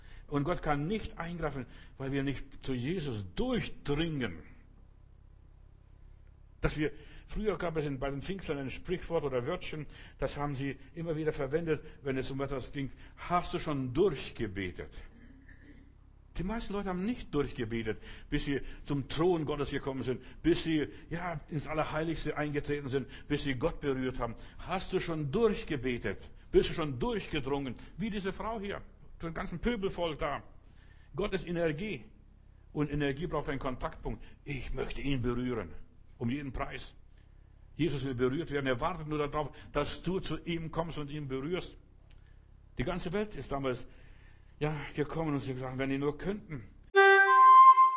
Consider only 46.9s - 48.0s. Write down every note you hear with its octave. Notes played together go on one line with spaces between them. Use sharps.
G4
C6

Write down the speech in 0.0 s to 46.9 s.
Und Gott kann nicht eingreifen, weil wir nicht zu Jesus durchdringen. Dass wir, früher gab es bei den Pfingstlern ein Sprichwort oder Wörtchen, das haben sie immer wieder verwendet, wenn es um etwas ging. Hast du schon durchgebetet? Die meisten Leute haben nicht durchgebetet, bis sie zum Thron Gottes gekommen sind, bis sie ja ins Allerheiligste eingetreten sind, bis sie Gott berührt haben. Hast du schon durchgebetet? Bist du schon durchgedrungen? Wie diese Frau hier, den ganzen Pöbelvolk da. Gott ist Energie. Und Energie braucht einen Kontaktpunkt. Ich möchte ihn berühren. Um jeden Preis. Jesus will berührt werden. Er wartet nur darauf, dass du zu ihm kommst und ihn berührst. Die ganze Welt ist damals ja, gekommen und sie gesagt, wenn die nur könnten.